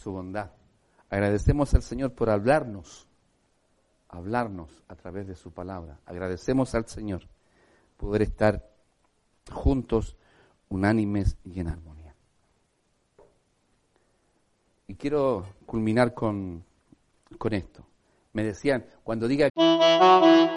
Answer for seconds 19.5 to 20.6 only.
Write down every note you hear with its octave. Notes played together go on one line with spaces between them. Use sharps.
E3 E4
E3 E4
F#3 F#4
E3 E4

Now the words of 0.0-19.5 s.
su bondad. Agradecemos al Señor por hablarnos hablarnos a través de su palabra. Agradecemos al Señor poder estar juntos, unánimes y en armonía. Y quiero culminar con, con esto. Me decían, cuando diga